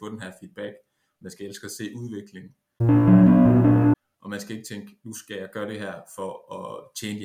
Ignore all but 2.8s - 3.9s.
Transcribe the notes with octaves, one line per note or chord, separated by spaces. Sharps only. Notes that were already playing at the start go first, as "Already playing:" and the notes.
Already playing: A#2
D4
F#3
B3
A#2
D4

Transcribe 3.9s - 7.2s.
og man skal ikke tænke, nu skal jeg gøre det her for at tjene de